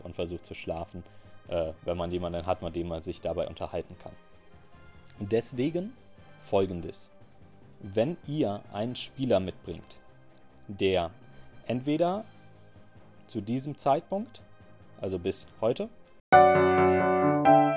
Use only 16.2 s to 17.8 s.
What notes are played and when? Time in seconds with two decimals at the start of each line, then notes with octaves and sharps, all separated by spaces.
16.32 F#2 D5 F#5
16.55 F#2
16.78 F#2
17.00 F#2
17.22 D3
17.45 D3 E5 G5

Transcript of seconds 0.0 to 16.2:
und versucht zu schlafen, äh, wenn man jemanden hat, mit dem man sich dabei unterhalten kann. Deswegen folgendes wenn ihr einen Spieler mitbringt, der entweder zu diesem Zeitpunkt, also bis heute,